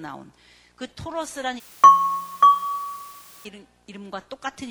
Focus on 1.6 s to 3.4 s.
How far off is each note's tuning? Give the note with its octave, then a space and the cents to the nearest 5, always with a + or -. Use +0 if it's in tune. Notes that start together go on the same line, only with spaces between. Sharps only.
C#6 -15
C#6 +40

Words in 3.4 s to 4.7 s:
이름, 이름과 똑같은